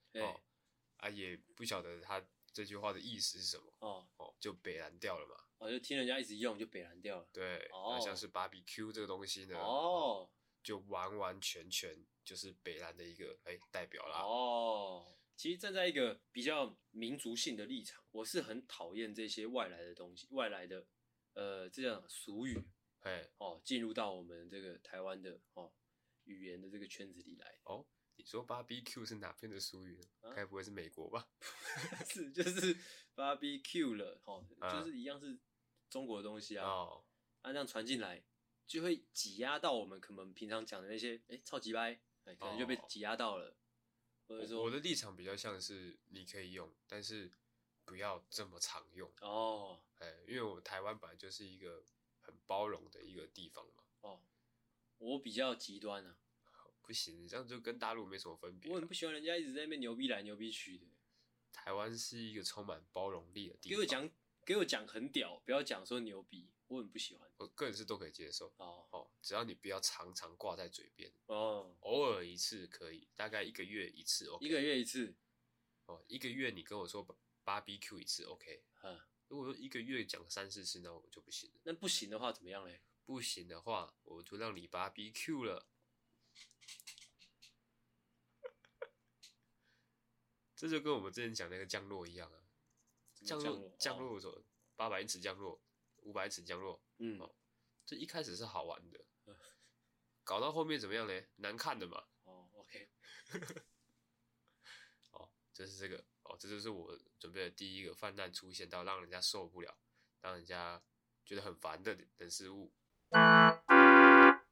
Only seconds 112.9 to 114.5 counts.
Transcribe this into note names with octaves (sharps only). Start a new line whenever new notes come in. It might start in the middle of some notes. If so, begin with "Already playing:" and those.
E3 A3 F#6
C#4 F4 G4 B4